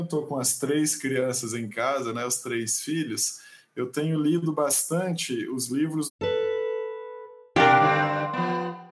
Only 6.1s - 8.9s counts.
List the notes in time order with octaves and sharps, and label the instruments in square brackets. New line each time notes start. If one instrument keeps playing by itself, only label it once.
[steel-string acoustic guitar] A4 B4
[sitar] B2 D4 [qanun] G4 A#4 [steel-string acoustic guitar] F5
[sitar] G2 D3 C4
F3 B3